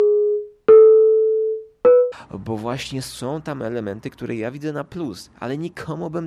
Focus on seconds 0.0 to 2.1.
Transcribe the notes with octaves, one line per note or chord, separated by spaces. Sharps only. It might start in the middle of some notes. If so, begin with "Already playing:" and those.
Already playing: G#4
A4
B4